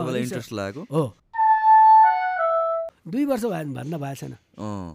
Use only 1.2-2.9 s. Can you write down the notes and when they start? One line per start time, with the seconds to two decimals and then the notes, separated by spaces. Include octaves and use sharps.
1.36 A5
2.04 F#5
2.38 E5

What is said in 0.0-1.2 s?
हो